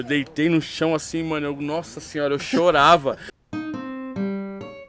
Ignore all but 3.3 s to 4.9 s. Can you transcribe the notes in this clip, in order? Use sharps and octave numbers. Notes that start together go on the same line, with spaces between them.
D#4
C4
G3
C#5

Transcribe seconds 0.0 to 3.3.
Eu deitei no chão assim, mano. Eu, nossa senhora, eu chorava.